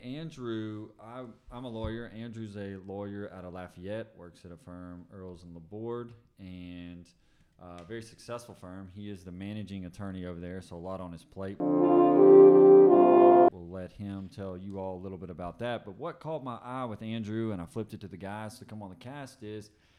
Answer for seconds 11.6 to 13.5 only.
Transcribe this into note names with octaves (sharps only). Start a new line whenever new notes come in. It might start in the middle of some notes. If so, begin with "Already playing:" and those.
Already playing: F2 D3 F3
F4
G4
G4
D2 C3 G3 F4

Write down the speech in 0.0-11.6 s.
Andrew, I, I'm a lawyer. Andrew's a lawyer out of Lafayette, works at a firm, Earles and Laborde, and a very successful firm. He is the managing attorney over there, so a lot on his plate.